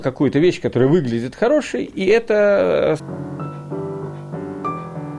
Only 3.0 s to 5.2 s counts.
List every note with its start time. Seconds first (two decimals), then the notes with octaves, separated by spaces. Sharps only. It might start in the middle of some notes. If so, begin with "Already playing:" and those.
Already playing: F#1
3.08 F#2 D3
3.39 G1 E6
3.71 G2 E3 G3
4.02 G1
4.32 F#2 D3 G3
4.64 E1 D6
4.95 D3